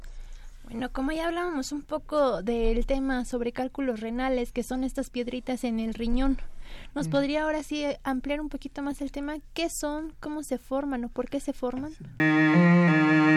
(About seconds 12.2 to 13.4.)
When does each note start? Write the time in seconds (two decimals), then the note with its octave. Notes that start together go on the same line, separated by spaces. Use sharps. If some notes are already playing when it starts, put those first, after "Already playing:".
Already playing: D#3
12.54 F3
12.88 D#3